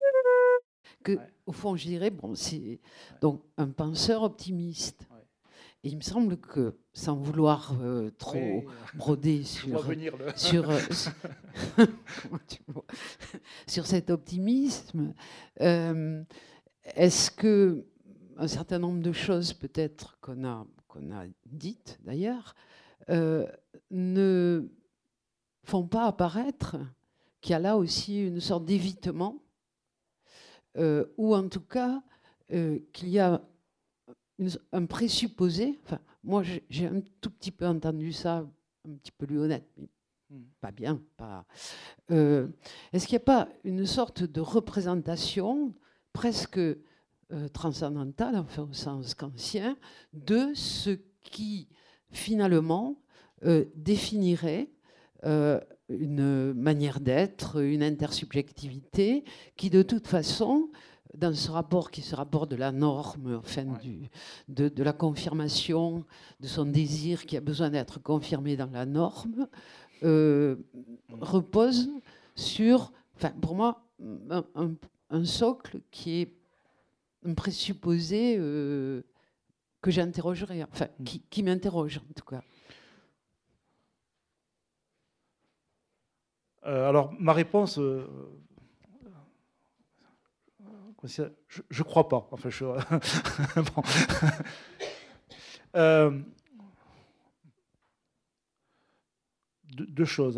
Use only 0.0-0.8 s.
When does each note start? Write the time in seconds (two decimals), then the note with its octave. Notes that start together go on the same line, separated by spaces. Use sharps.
0.02 C#5
0.13 C5
0.24 B4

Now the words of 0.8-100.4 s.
que, au fond, je dirais, bon, c'est donc un penseur optimiste. Et il me semble que, sans vouloir trop broder sur, sur, sur, cet optimisme, est-ce que un certain nombre de choses peut-être qu'on a, qu'on a dites d'ailleurs, euh, ne font pas apparaître qu'il y a là aussi une sorte d'évitement, euh, ou en tout cas euh, qu'il y a un présupposé, enfin moi j'ai un tout petit peu entendu ça, un petit peu lui honnête, mais hmm. pas bien, pas. Est-ce qu'il n'y a pas une sorte de représentation presque euh, transcendantal, enfin au sens kantien, de ce qui finalement euh, définirait euh, une manière d'être, une intersubjectivité, qui de toute façon, dans ce rapport qui est ce rapport de la norme, enfin du, de, de, la confirmation de son désir qui a besoin d'être confirmé dans la norme, repose sur, enfin pour moi, un, un socle qui est présupposé euh, que j'interrogerai, enfin, mm. qui, m'interroge en tout cas. Euh, alors, ma réponse, euh, je, ne crois pas. Enfin, je, bon deux choses.